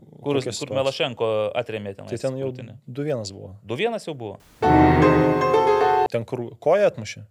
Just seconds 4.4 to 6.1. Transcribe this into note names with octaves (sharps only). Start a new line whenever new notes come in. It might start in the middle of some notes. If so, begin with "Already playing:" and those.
E2 C3 D#3 F#4 A4
G#4 C5
C5
A4
G#4
F#4 A4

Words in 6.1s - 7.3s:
Ten kur koja atmušė?